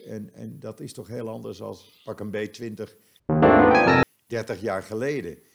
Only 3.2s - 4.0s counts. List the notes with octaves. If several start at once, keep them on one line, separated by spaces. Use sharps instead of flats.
D#2
G#2 A3 A#3 C4 D4 F4
B3
G5 G#5
F2 C3 A#4 A5 E6 A#6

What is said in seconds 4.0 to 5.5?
30 jaar geleden.